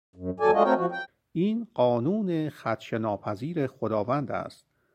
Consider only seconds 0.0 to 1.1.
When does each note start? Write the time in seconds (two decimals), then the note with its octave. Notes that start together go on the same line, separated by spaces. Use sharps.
0.16 F#2
0.40 D#2 F#3 A4 D5 G#5
0.53 G#3 A3 D4 F4 F#4 D#5
0.64 A3 C4 F#4 A#4 C#5 G5
0.76 F3 F#4
0.92 G5